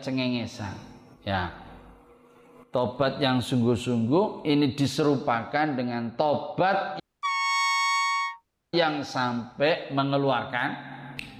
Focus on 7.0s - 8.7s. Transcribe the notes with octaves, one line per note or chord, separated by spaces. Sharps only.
A#5 C#6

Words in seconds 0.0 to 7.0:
cengengesan. Ya. Tobat yang sungguh-sungguh ini diserupakan dengan tobat